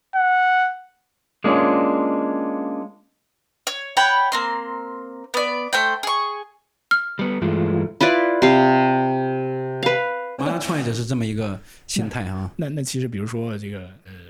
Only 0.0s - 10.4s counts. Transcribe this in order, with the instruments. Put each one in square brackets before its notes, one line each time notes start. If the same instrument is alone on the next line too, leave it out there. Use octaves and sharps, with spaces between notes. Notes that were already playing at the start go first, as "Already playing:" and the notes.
[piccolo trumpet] F#5
[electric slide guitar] G#3 A#3 C#4 D4 F4
[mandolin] C#5
C#5 F#5 G5 B5
A#3 C4 C6
B3 D5
A3 C5 G5
G#4 C#6
[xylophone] F6
[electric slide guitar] G3 B3
[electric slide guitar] G2 G#3 A3 [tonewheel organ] E3 F4
[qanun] E4 F4 B4 D5
C3 F5
B4 F5